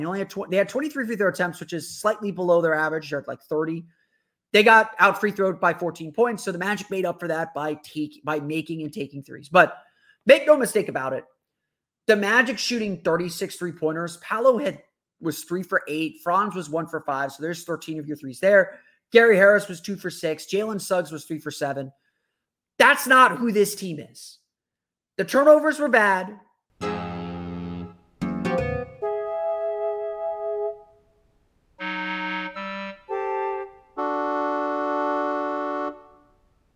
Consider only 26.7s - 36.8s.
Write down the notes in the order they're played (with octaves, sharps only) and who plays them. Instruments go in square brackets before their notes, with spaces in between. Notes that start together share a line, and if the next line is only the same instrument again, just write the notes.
[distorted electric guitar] F2 [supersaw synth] G#2 G#4 E6
[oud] E2 [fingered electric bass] F#3 A#3 C#4
[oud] F3 F#4 G4
[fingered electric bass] D#2 A2 C#3 [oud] B3
[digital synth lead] G#4 [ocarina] E5
[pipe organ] F#3 D#4
G3 E6
[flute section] G4 A4 C5 A5
[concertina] D4 F#4 A4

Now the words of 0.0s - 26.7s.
They only had tw- they had 23 free throw attempts, which is slightly below their average. They're at like 30. They got out free throw by 14 points. So the Magic made up for that by take by making and taking threes. But make no mistake about it. The Magic shooting 36 three pointers. Paolo had was three for eight. Franz was one for five. So there's 13 of your threes there. Gary Harris was two for six. Jalen Suggs was three for seven. That's not who this team is. The turnovers were bad.